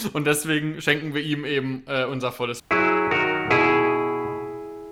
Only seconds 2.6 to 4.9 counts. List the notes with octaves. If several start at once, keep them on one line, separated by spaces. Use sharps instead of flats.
F#3 E4 G#4
D#3 F#4 A#4
B2 E4 G#4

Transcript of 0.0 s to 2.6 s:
Und deswegen schenken wir ihm eben äh, unser volles